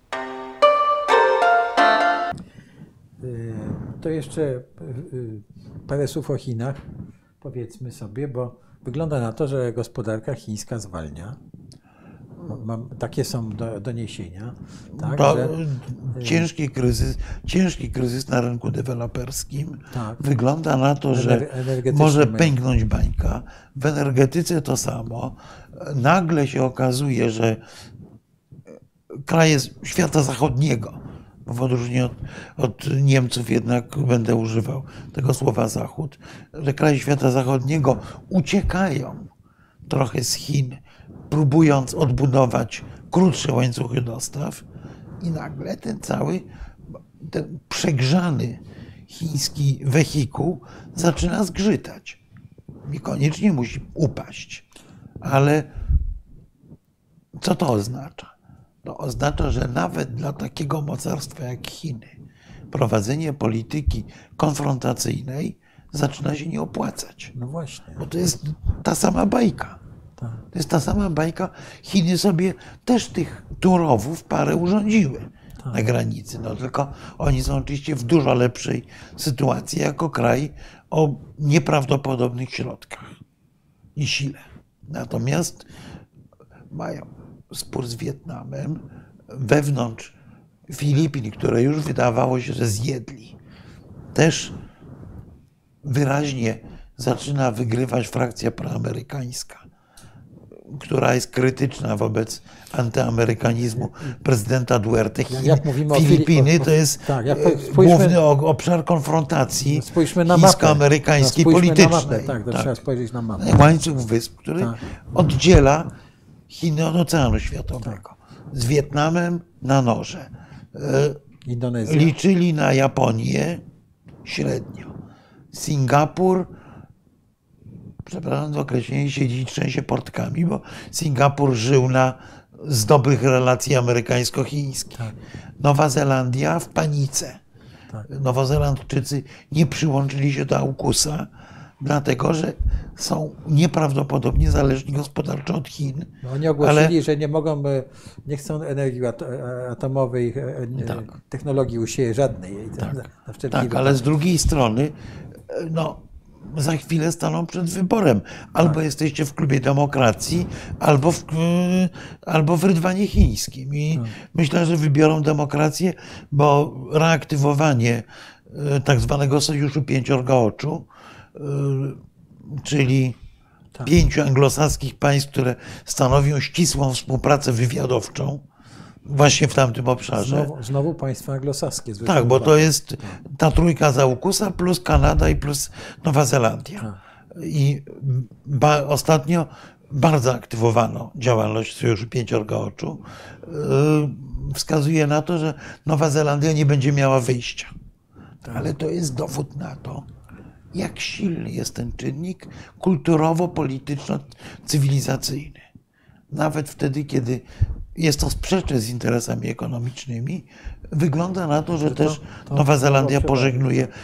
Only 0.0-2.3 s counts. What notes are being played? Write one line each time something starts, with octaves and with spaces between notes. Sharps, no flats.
C3
D5
G4 A4 A#4 C5
F5
F3 A3 D4 F4
F5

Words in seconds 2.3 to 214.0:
Y, To jeszcze y, y, parę słów o Chinach, powiedzmy sobie, bo wygląda na to, że gospodarka chińska zwalnia. Mam, takie są do, doniesienia. Tak, to że, ciężki, kryzys, ciężki kryzys na rynku deweloperskim Tak. wygląda na to, że może pęknąć bańka. W energetyce to samo. Nagle się okazuje, że kraje świata zachodniego, bo w odróżnieniu od, od Niemców jednak będę używał tego słowa Zachód, że kraje świata zachodniego uciekają trochę z Chin, próbując odbudować krótsze łańcuchy dostaw i nagle ten cały, ten przegrzany chiński wehikuł zaczyna zgrzytać. Niekoniecznie musi upaść, ale co to oznacza? To oznacza, że nawet dla takiego mocarstwa jak Chiny prowadzenie polityki konfrontacyjnej zaczyna się nie opłacać. no właśnie. Bo to jest ta sama bajka. Tak. To jest ta sama bajka. Chiny sobie też tych turowów parę urządziły na granicy. No tylko oni są oczywiście w dużo lepszej sytuacji jako kraj o nieprawdopodobnych środkach i sile. Natomiast mają spór z Wietnamem wewnątrz Filipin, które już wydawało się, że zjedli. Też wyraźnie zaczyna wygrywać frakcja proamerykańska, która jest krytyczna wobec antyamerykanizmu prezydenta Duerte. Chin, jak mówimy Filipiny to jest tak, jak główny obszar konfrontacji mapę. chińsko-amerykańskiej No, politycznej. Tak, to Tak. trzeba spojrzeć na mapę. Łańcuch wysp, który Tak. oddziela Chiny od Oceanu Światowego. Z Wietnamem na noże. Indonezja. liczyli na Japonię średnio. Singapur, przepraszam za określenie, siedzi trzęsie portkami, bo Singapur żył na z dobrych relacji amerykańsko-chińskich. Tak. Nowa Zelandia w panice. Tak. Nowozelandczycy nie przyłączyli się do AUKUSa, dlatego że są nieprawdopodobnie zależni gospodarczo od Chin. No, oni ogłosili, ale- że nie mogą, e, nie chcą energii e, atomowej, e, Tak. technologii użyje żadnej. To Na, Tak, ale z drugiej strony, no, za chwilę staną przed wyborem. Albo Tak. jesteście w klubie demokracji, albo w, albo w rydwanie chińskim. I Tak. myślę, że wybiorą demokrację, bo reaktywowanie e, tak zwanego sojuszu pięciorga oczu, e, czyli Tak. pięciu anglosaskich państw, które stanowią ścisłą współpracę wywiadowczą właśnie w tamtym obszarze. Znowu, znowu państwa anglosaskie. Tak, bo to jest ta trójka Zaukusa plus Kanada i plus Nowa Zelandia. Tak. I ba, ostatnio bardzo aktywowano działalność Sojuszu Pięciorga Oczu. Yy, Wskazuje na to, że Nowa Zelandia nie będzie miała wyjścia. Ale to jest dowód na to, jak silny jest ten czynnik kulturowo-polityczno-cywilizacyjny. Nawet wtedy, kiedy jest to sprzeczne z interesami ekonomicznymi, wygląda na to, że też to- Nowa to Zelandia pożegnuje,